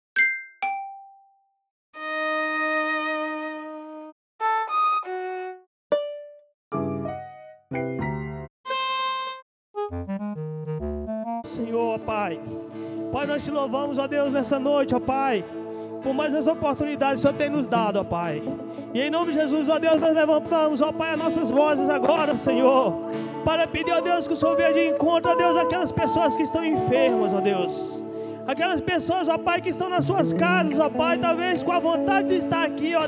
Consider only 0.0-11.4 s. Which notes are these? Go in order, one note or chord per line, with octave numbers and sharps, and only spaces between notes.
G6 C7
G5
D#4 D#5
A4
D#6
F#4
D5
G2 C#3 E4 G#4 D6
D#5 F#5
C3 E4 B4 G5 C7
D2 G4 A#5 B6
C5
G#4
F2
G3
G#3
D#3
D#3
D2
A3
A#3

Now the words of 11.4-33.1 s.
Senhor, ó Pai. Pai, nós te louvamos, ó Deus, nessa noite, ó Pai. Por mais as oportunidades que o Senhor tem nos dado, ó Pai. E em nome de Jesus, ó Deus, nós levantamos, ó Pai, as nossas vozes agora, Senhor. Para pedir, ó Deus, que o Senhor venha de encontro, ó Deus, aquelas pessoas que estão enfermas, ó Deus. Aquelas pessoas, ó Pai, que estão nas suas casas, ó Pai, talvez com a vontade de estar aqui, ó